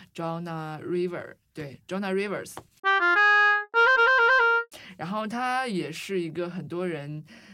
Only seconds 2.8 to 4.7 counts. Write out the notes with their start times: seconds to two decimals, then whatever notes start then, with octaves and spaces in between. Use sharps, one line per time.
2.85 G4
3.00 F4
3.16 G#4
3.75 A#4
3.87 C5
3.97 A#4
4.07 C5
4.18 A#4
4.29 C5
4.39 A#4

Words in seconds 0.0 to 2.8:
Jonna River，对，Jonna Rivers，